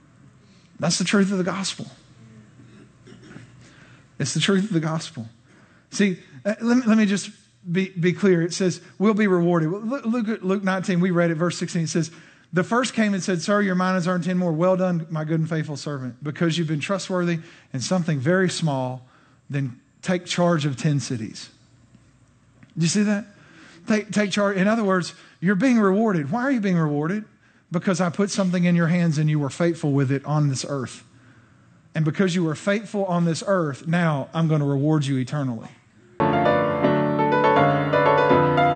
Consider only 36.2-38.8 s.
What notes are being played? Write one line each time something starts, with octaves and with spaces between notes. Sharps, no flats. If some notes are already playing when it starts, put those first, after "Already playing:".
Already playing: F#2 D3 F3 A3 A4 C#5
F5
B4 D5
D3 F#3 A3 D4
A4
B4
A4 C#5
F#2 D3 G#3 C#5 F5
B4 D5
A4 C#5
B4
F2 D3 F3 B4
F5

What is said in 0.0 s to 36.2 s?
That's the truth of the gospel. It's the truth of the gospel. See, uh, let me, let me just be, be clear. It says, we'll be rewarded. Look, look at Luke 19. We read it, verse 16. It says, the first came and said, Sir, your mina has earned 10 more. Well done, my good and faithful servant. Because you've been trustworthy in something very small, then take charge of 10 cities. Do you see that? Take, take charge. In other words, you're being rewarded. Why are you being rewarded? because I put something in your hands and you were faithful with it on this earth. And because you were faithful on this earth, now I'm going to reward you eternally.